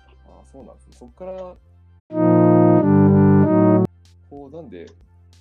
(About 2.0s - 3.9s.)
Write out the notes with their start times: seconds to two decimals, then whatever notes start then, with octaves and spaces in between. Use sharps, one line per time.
2.12 A#2 F3 D#4
2.78 G2 D3 G3 D4
3.10 D4
3.42 A2 F#3 D#4